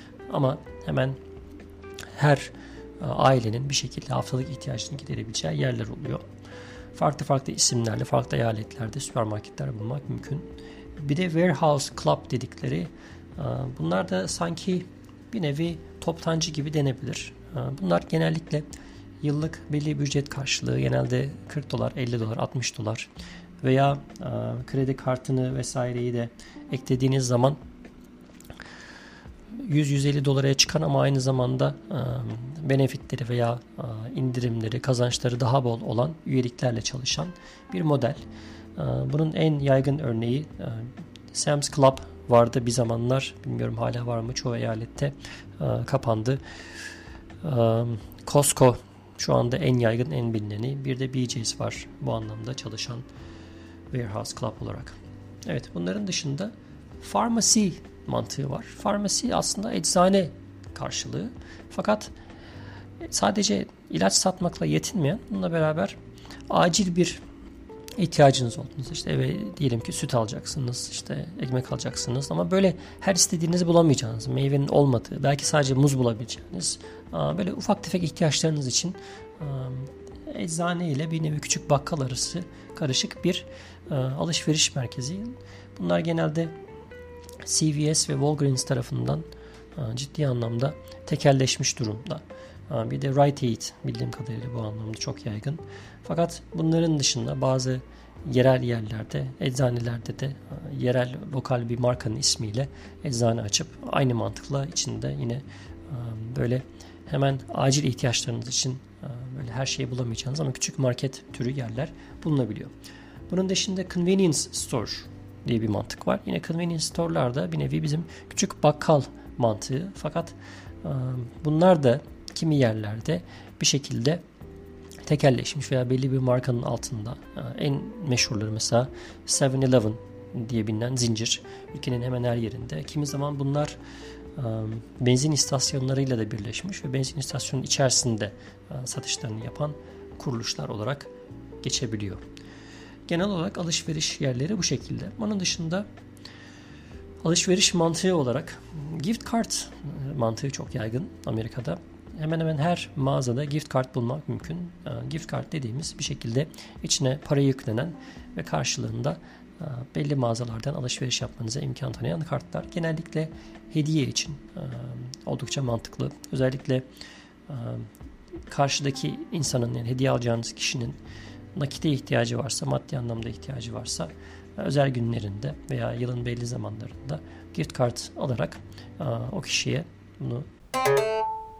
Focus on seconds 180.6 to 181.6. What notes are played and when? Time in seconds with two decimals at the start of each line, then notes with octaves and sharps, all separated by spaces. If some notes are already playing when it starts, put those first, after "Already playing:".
180.74 C4
180.85 C#3
180.97 A3